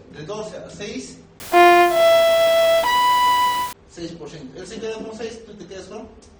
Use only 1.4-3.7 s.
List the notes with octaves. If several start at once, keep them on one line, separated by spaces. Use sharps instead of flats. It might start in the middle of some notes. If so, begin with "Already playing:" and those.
F4
E5
B5